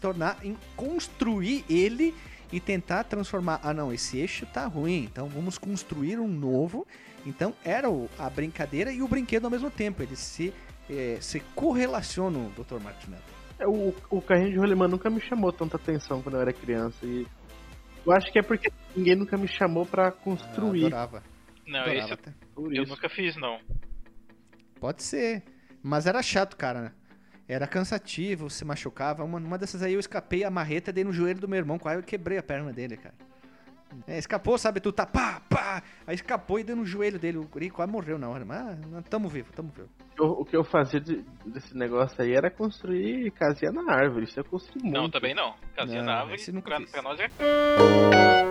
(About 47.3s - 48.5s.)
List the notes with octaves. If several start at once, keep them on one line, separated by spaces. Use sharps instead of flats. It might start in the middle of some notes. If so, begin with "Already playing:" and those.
D4
G#2 A#4 D5
F#3 F#5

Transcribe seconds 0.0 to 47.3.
tornar em construir ele e tentar transformar. Ah, não, esse eixo tá ruim, então vamos construir um novo. Então era a brincadeira e o brinquedo ao mesmo tempo. Eles se, eh, se correlacionam, Dr. Martinello. É, O, o carrinho de rolimã nunca me chamou tanta atenção quando eu era criança. E eu acho que é porque ninguém nunca me chamou pra Eu construir. adorava. Não, adorava esse eu isso. nunca fiz, não. Pode ser. Mas era chato, cara. Era cansativo, se machucava. Uma, uma dessas aí eu escapei a marreta, dei no joelho do meu irmão, quase eu quebrei a perna dele, cara. É, escapou, sabe? Tu tá pá, pá. Aí escapou e deu no joelho dele. O guri quase morreu na hora. Mas ah, tamo vivo, tamo vivo. Eu- o que eu fazia de- desse negócio aí era construir casinha na árvore. Isso eu construí muito. Não, também não. Casinha Não, na árvore, nunca pra, fiz. pra nós era